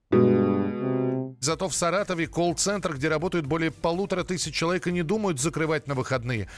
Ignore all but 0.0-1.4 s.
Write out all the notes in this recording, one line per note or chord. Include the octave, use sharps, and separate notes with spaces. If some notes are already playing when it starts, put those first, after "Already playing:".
G2 B2 G#3
C3